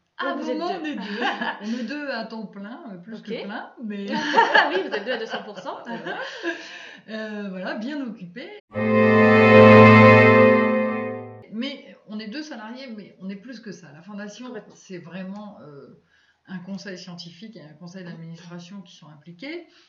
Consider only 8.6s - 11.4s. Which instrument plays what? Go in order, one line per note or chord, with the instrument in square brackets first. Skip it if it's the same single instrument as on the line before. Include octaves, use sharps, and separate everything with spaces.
[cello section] A2 B3 G4 A4 C5 D#5